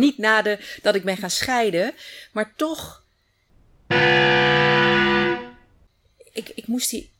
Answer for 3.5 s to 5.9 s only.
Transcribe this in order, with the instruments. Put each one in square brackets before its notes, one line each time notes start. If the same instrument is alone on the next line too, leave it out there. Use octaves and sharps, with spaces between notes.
[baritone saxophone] B3 [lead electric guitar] F4 B4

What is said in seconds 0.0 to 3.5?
niet na de, dat ik ben gaan scheiden. Maar toch,